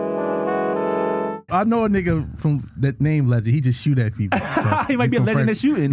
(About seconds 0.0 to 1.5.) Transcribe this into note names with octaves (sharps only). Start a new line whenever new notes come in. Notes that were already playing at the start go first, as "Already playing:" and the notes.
Already playing: F#2 E3 G#3
D4
F#4
A4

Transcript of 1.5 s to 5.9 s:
I know a nigga from that name legend. He just shoot at people. So He might be a legend at shooting.